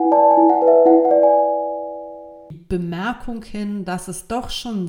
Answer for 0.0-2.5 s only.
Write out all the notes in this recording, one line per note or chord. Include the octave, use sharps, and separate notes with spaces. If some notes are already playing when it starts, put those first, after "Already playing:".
Already playing: E4 B4 F#5 G#5
D5 A5
G#5
E4
F#5
B4
E5
E4 F#5
F#5
D5
G#5